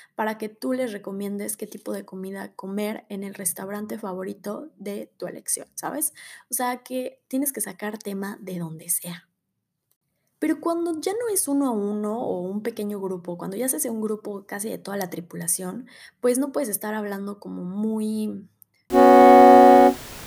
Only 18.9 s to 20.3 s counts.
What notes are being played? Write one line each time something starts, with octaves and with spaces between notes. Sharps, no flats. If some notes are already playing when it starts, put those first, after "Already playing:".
B3 C#4 F#4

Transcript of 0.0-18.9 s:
para que tú les recomiendes qué tipo de comida comer en el restaurante favorito de tu elección, ¿sabes? O sea, que tienes que sacar tema de donde sea. Pero cuando ya no es uno a uno o un pequeño grupo, cuando ya se hace un grupo casi de toda la tripulación, pues no puedes estar hablando como muy